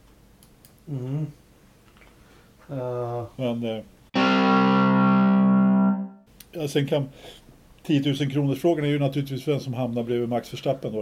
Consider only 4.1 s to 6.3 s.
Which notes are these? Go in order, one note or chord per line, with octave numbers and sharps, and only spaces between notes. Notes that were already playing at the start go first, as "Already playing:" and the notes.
G3 C4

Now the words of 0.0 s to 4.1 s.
Mm. Eh, Men eh,